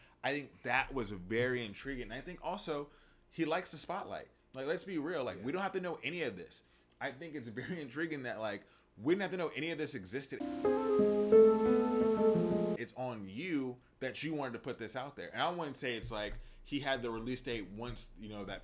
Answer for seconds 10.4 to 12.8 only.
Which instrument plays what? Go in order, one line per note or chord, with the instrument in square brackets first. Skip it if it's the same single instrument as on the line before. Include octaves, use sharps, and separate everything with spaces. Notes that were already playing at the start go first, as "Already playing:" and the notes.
Already playing: [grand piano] C4 D4 E4 F4
[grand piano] C4 [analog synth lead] G#4
[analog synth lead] A4
G#4
[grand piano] G#3
[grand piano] A3 [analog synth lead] A4
[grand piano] B3
A3
G#3
F3
G#3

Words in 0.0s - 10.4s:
I think that was very intriguing. And I think also he likes the spotlight. Like, let's be real. Like, we don't have to know any of this. I think it's very intriguing that like we didn't have to know any of this existed.